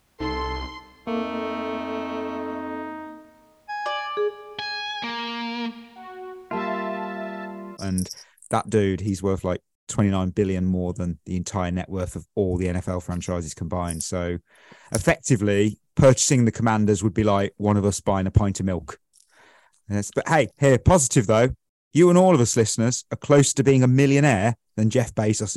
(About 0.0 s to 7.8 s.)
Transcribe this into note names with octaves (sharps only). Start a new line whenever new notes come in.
C2 D#4 A4 C6
F2 A3 A#3 D#4
G#5
D5
G#4
G#5
A#3
F#4
G3 A#3 F4 E5 A5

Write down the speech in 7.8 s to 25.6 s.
And that dude, he's worth like 29 billion more than the entire net worth of all the NFL franchises combined. So effectively, purchasing the commanders would be like one of us buying a pint of milk. Yes, but hey, here, positive though, you and all of us listeners are closer to being a millionaire than Jeff Bezos